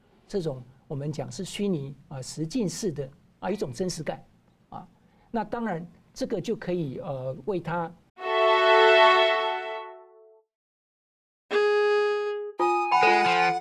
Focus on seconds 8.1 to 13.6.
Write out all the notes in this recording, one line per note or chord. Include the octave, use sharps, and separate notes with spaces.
F#4 A4 E5
G#4
F4 G#5 D#6
F#5 G5 B5
G#3 F4 A4
F3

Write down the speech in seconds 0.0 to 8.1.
这种我们讲是虚拟啊实境式的啊一种真实感啊。那当然这个就可以呃为他